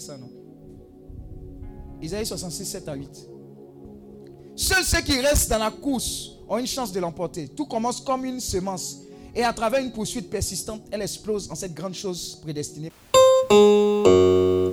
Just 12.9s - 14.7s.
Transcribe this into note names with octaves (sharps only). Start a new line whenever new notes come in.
C5
G#3
F#2